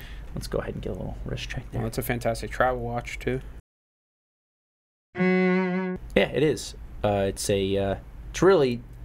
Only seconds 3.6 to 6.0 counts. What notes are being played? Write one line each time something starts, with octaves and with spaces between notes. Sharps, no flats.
F#3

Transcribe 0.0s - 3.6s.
Let's go ahead and get a little wrist check there. Well, it's a fantastic travel watch too.